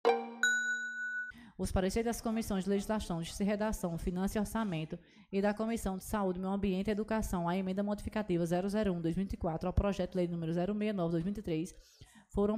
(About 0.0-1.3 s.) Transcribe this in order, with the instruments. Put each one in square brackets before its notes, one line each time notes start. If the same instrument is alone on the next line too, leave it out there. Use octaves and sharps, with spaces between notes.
[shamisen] A#3 C5 G5
[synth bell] F#6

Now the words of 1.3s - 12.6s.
Os pareceres das comissões de legislação, de redação, finanças e orçamento e da Comissão de Saúde, Meio Ambiente e Educação à emenda modificativa 001-2004 ao projeto de lei número 069-2003 foram